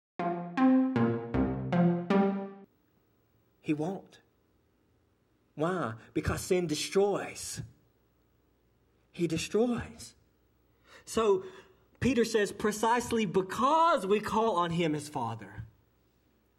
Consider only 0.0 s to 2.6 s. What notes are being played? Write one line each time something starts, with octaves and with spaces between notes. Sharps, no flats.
F3
C4
A#2
C2
F3
G3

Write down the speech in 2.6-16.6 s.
He won't. Why? Because sin destroys. He destroys. So Peter says, precisely because we call on him as Father,